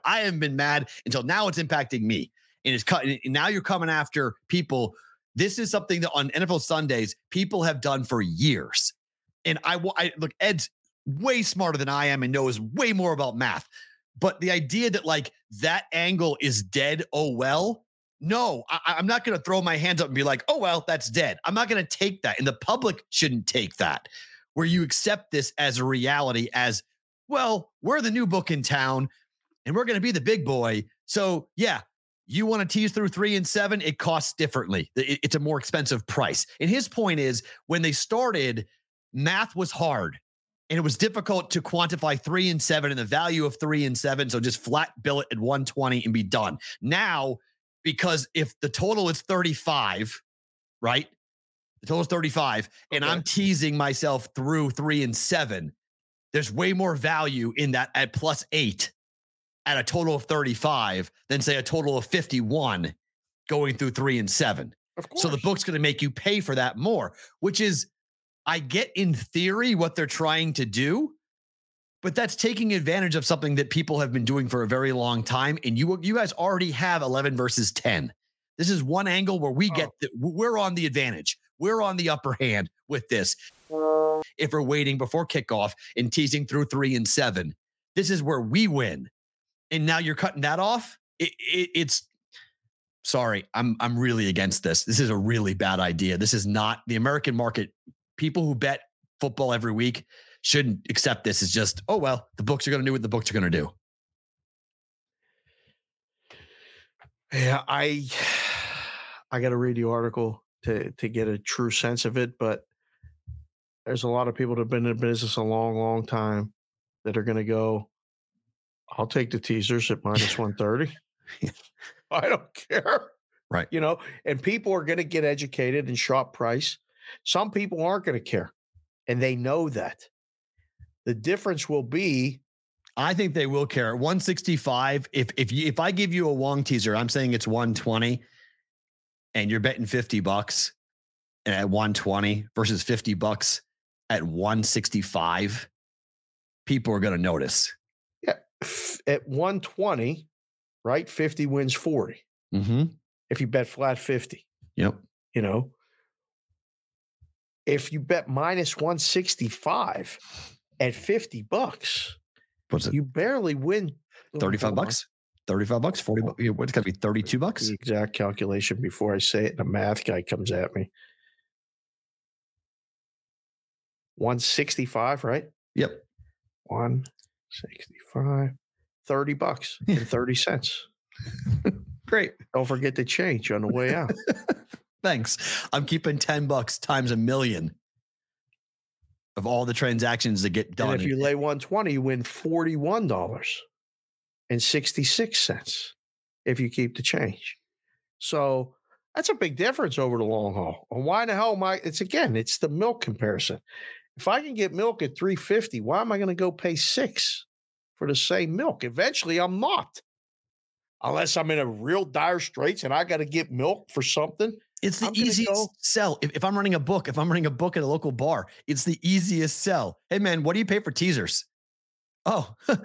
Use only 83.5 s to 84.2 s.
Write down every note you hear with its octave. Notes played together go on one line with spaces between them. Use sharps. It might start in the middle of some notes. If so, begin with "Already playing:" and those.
D#3